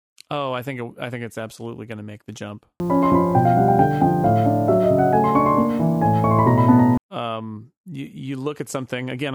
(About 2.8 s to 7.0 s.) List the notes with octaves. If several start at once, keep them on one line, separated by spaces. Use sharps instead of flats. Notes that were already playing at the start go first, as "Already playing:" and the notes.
Already playing: F3
C#4 B5
C6
F3 B5
B2 G5
F5
G3 F#5
G5
D3 G5
F3 G5
A2 F5
D4
F#3 E5
D#5
C#3
F#5
A3 G#5
C6
D4 C#6
C6
A#3
E3
A2 G#5
A2 C#6
C6
B5
B2 A#5
B5
B3 A5
A#5